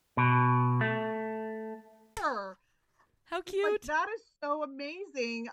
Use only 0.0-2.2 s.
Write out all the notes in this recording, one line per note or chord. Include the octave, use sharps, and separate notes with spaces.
B2
A3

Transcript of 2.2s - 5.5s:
her." How Like, cute. that is so amazing.